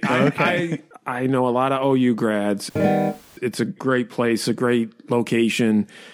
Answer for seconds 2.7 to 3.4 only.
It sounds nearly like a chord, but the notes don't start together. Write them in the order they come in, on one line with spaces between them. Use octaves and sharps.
D#3 G3 B3